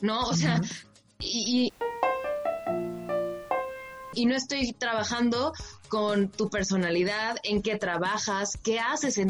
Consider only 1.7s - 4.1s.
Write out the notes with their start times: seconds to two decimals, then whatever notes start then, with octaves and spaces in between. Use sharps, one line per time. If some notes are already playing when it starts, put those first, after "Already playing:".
1.81 A#4
2.03 C5
2.24 D5
2.45 E5
2.67 A#2 F3 E5
3.09 D5
3.51 C5